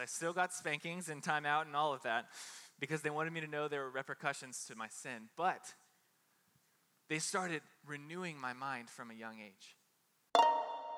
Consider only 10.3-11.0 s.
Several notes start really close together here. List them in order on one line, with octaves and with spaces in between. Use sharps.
F5 A#5 D#5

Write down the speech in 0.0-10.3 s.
I still got spankings and timeout and all of that because they wanted me to know there were repercussions to my sin. But they started renewing my mind from a young age.